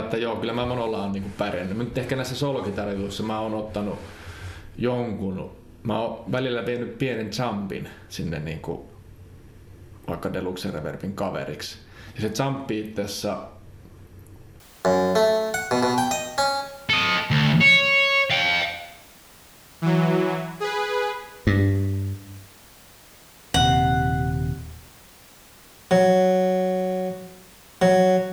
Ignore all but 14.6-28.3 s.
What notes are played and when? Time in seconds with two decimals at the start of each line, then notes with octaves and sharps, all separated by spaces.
14.85 F#2
15.15 A3
15.54 F#5
15.71 B2
15.83 B2
15.98 G5
16.11 D#5
16.38 C#4
16.90 A4 D#5
17.31 D2
17.61 C#5
18.31 F5 G5
19.82 E3 F#3
20.60 G#4 B4
21.47 G2
23.54 D#1 C3 F#5
25.91 F#3
27.82 F#3